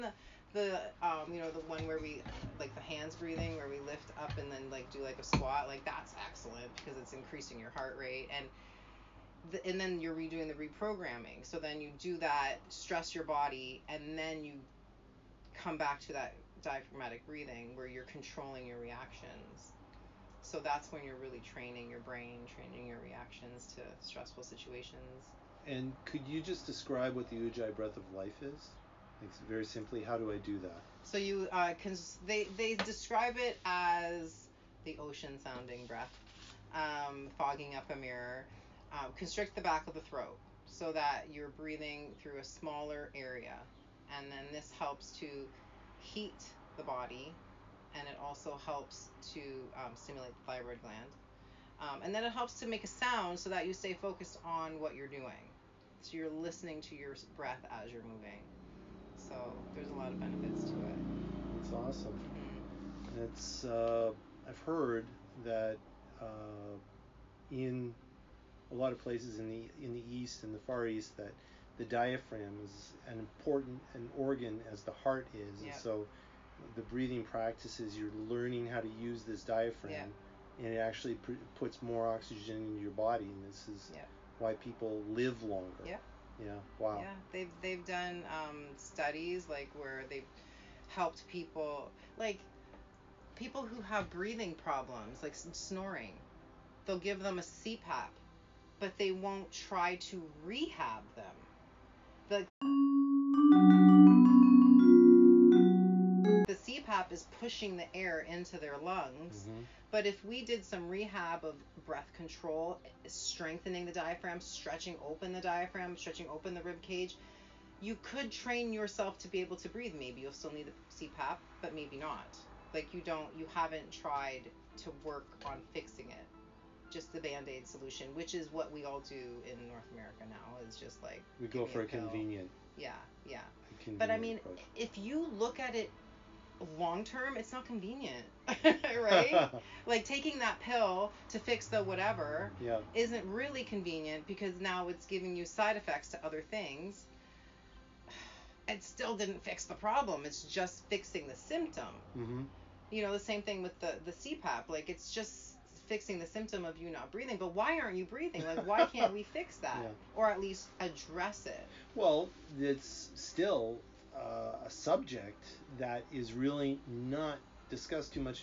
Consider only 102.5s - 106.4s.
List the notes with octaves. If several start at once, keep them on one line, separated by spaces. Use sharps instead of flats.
C#4
D4
F#3 F#4
F#3 F#4
D4
B3
C#4
B3
C#4
F4
F#3 F#4
G#3 G#4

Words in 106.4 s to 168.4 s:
the CPAP is pushing the air into their lungs, Mhm. But if we did some rehab of breath control, strengthening the diaphragm, stretching open the diaphragm, stretching open the rib cage, you could train yourself to be able to breathe. Maybe you'll still need the CPAP, but maybe not. Like you don't, you haven't tried to work on fixing it. Just the band aid solution, which is what we all do in North America now, is just like We go for a pill. convenient. Yeah, yeah. But I mean, approach. if you look at it long term, it's not convenient, right? like taking that pill to fix the whatever yeah. isn't really convenient because now it's giving you side effects to other things. It still didn't fix the problem. It's just fixing the symptom. hmm You know, the same thing with the the CPAP. Like it's just fixing the symptom of you not breathing. But why aren't you breathing? Like why can't we fix that Yeah. or at least address it? Well, it's still uh, a subject that is really not discussed too much